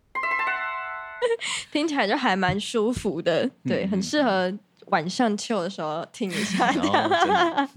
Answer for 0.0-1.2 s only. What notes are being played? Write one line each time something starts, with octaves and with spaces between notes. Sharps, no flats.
C6
E5
C6
A5
F#5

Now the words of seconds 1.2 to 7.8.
听起来就还蛮舒服的，对，很适合 晚上 chill 的时候听一下。